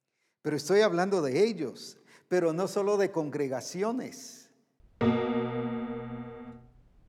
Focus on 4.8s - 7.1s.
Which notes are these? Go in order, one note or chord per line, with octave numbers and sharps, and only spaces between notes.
B2 A#3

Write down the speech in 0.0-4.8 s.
Pero estoy hablando de ellos, pero no solo de congregaciones.